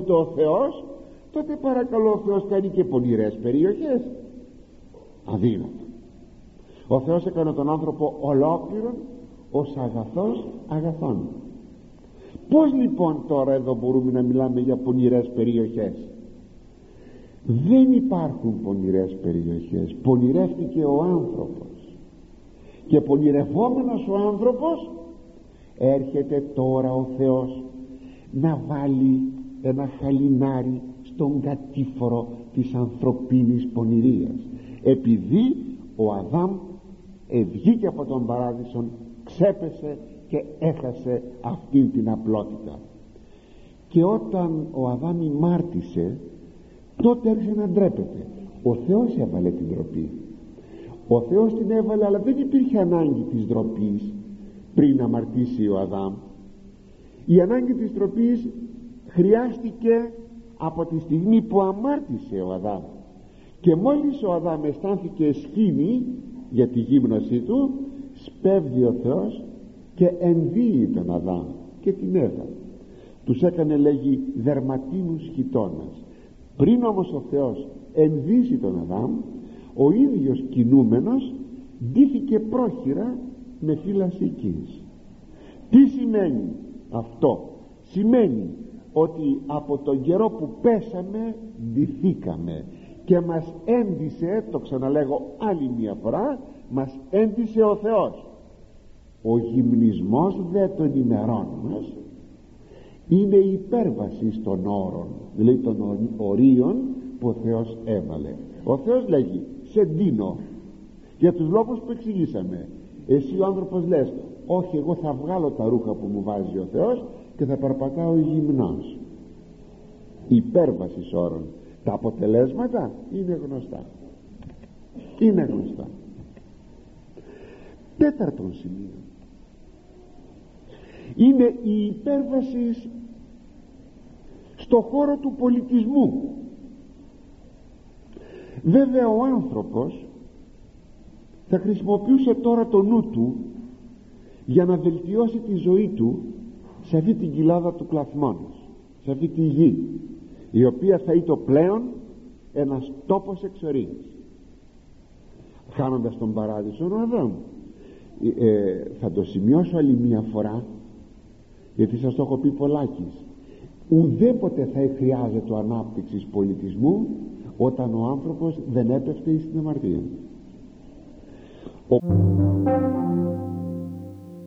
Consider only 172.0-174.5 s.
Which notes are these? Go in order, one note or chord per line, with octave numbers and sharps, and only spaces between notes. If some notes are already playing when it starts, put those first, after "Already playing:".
Already playing: F3
G2
G2
C4
F3